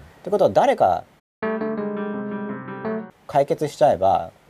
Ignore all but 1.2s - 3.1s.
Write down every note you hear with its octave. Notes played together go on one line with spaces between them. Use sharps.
G3 A3
D3 A3
G3 G#3
G3
C3
G3
C3
G3
F#3 A3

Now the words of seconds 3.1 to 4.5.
解決しちゃえば